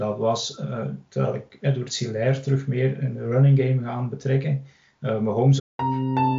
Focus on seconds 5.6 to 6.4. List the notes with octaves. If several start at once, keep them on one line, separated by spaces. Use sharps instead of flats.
C3 A#5
A5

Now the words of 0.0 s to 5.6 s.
dat was terwijl Edward Silaire terug meer in de running game gaan betrekken. Mahomes